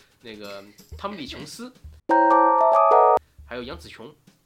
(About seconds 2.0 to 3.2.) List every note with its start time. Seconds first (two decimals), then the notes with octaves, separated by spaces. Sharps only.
2.09 E4 C5 C#5 G5 A#5 G6
2.31 C5 A5 A#5 D6
2.58 E5 A5
2.72 C#5 G#5 D6 D#6
2.91 A4 B4 D#5 F#5 A#5